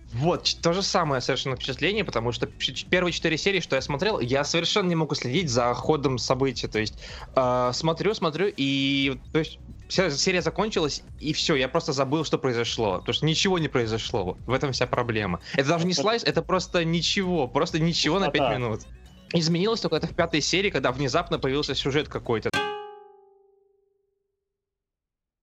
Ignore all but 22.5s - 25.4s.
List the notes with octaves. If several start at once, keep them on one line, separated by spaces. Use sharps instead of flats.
G4 G#4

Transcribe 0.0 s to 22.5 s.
Вот, то же самое совершенно впечатление, потому что первые четыре серии, что я смотрел, я совершенно не могу следить за ходом событий. То есть э, смотрю, смотрю, и то есть вся серия закончилась, и все, я просто забыл, что произошло. Потому что ничего не произошло. В этом вся проблема. Это даже не слайс, это просто ничего, просто ничего на пять минут. Изменилось только это в пятой серии, когда внезапно появился сюжет какой-то.